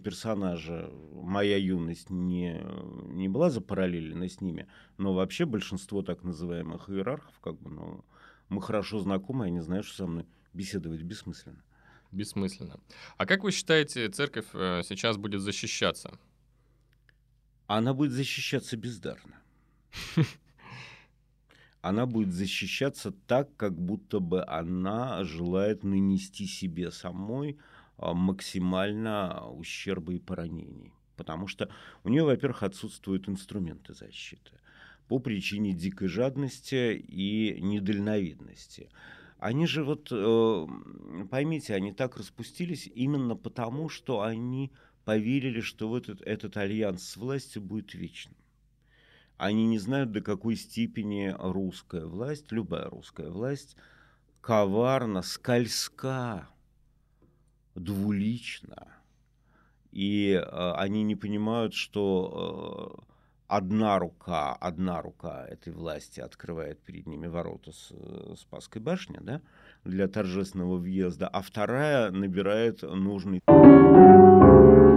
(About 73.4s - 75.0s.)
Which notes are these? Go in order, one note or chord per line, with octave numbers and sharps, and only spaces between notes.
E2 D3 G3 D4
C#4
G2 F#3 F#4
D2 C#3 G3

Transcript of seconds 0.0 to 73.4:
персонажи, моя юность не, не была запараллелена с ними, но вообще большинство так называемых иерархов, как бы, ну, мы хорошо знакомы, они знают, что со мной беседовать бессмысленно. Бессмысленно. А как вы считаете, церковь э, сейчас будет защищаться? Она будет защищаться бездарно. она будет защищаться так, как будто бы она желает нанести себе самой а, максимально ущерба и поранений. Потому что у нее, во-первых, отсутствуют инструменты защиты по причине дикой жадности и недальновидности. Они же вот, э, поймите, они так распустились именно потому, что они поверили, что вот этот, этот альянс с властью будет вечным. Они не знают, до какой степени русская власть, любая русская власть, коварна, скользка, двулична. И э, они не понимают, что э, одна рука, одна рука этой власти открывает перед ними ворота с э, Спасской башни, да, для торжественного въезда, а вторая набирает нужный